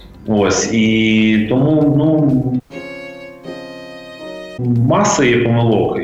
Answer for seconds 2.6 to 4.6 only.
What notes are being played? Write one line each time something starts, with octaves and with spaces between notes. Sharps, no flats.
C#3 F3 C4 C#5
C#3 F3 C4 D#5
F#3 A#3 D#4